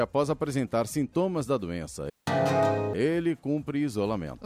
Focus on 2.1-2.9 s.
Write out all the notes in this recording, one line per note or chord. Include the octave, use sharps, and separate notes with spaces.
C#3 E3 F3 A#3 D4 G4
G#2 G#3 A3 F#4 C5 D#5
D#4 D#5